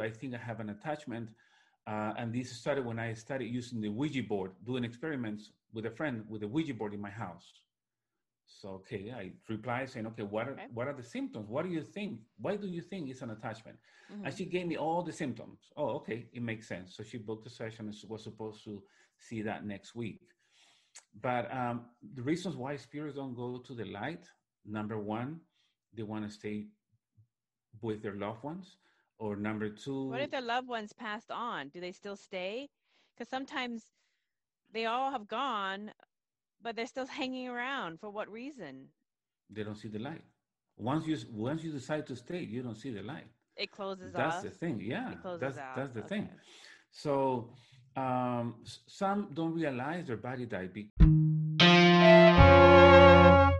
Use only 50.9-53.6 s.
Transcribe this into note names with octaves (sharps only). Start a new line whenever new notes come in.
D#3 D#4
F3
E5
F2 C#3 C#4 C#5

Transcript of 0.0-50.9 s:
I think I have an attachment." Uh, and this started when I started using the Ouija board, doing experiments with a friend with a Ouija board in my house. So, okay, I reply saying, okay, what are, okay. what are the symptoms? What do you think? Why do you think it's an attachment? Mm-hmm. And she gave me all the symptoms. Oh, okay, it makes sense. So she booked a session and was supposed to see that next week. But um, the reasons why spirits don't go to the light, number one, they want to stay with their loved ones or number two. What if their loved ones passed on? Do they still stay? Because sometimes they all have gone but they're still hanging around. For what reason? They don't see the light. Once you once you decide to stay you don't see the light. It closes that's off. the thing yeah. That's out. that's the okay. thing so um, some don't realize their body died